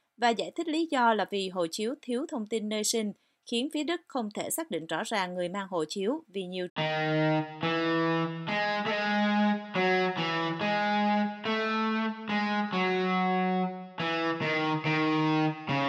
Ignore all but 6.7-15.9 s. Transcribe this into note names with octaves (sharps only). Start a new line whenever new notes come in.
D#3
E3
G#3
A3
G#3
F#3
E3
G#3
A3
G#3
F#3
E3
D#3
D#3
C#3